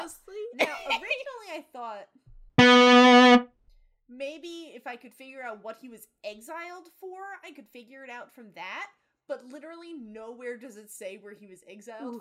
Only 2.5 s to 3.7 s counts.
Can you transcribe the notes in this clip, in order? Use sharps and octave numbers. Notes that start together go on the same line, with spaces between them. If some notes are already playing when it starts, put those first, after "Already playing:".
B3